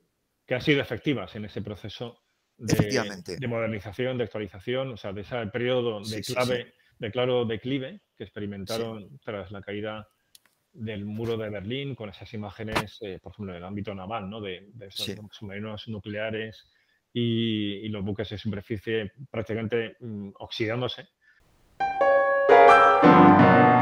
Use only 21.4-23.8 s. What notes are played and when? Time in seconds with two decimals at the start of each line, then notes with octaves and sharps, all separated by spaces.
21.80 G5
22.01 C#5
22.49 G#4 A#4 B4 C#5 F5
22.68 G5 D6 E6 G6
23.02 G2 D3 F3 B3 C4 D4
23.39 B2 F#3 A#3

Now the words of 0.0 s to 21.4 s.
que, han sido efectivas en ese proceso de, modernización, de actualización, o sea, de ese periodo de clave, de claro declive que experimentaron tras la caída del muro de Berlín, con esas imágenes, eh, por ejemplo, en el ámbito naval, ¿no? de, esos submarinos nucleares y, los buques de superficie prácticamente mm, oxidándose